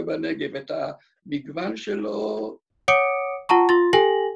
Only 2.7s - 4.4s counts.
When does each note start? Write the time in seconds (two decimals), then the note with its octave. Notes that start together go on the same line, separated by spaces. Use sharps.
2.88 C#5 F#5 D6 D#6 C#7 D7
3.49 F4 F#5 A5 A#5 C#6
3.69 F4 C6 A6
3.93 G4 A4 G5 G#5 A#6 F#7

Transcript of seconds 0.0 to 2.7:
בנגב, את המגוון שלו